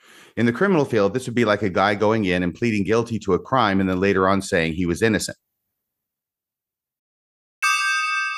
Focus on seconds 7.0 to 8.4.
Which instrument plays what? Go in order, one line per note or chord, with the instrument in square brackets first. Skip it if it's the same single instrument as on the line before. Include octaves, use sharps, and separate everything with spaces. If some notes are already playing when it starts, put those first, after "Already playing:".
[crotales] D6 D#6 G6 C#7 E7